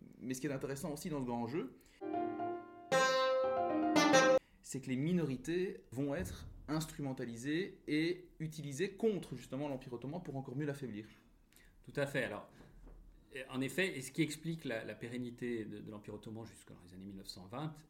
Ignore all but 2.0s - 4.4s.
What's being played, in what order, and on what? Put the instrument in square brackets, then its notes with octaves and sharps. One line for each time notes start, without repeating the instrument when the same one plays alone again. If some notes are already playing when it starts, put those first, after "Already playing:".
Already playing: [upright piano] D#4 F4 G4 D5 F5 G5
F4 F5
F4 F5
[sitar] C4
[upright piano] G4 G5
F4 F5
D#4 D#5
F4 F5
[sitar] D4 [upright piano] G4 G5
[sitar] C4
[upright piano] G4 G5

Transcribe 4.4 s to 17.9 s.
c'est que les minorités vont être instrumentalisées et utilisées contre justement l'Empire ottoman pour encore mieux l'affaiblir. Tout à fait. Alors, en effet, et ce qui explique la, pérennité de, l'Empire ottoman jusqu'aux les années 1920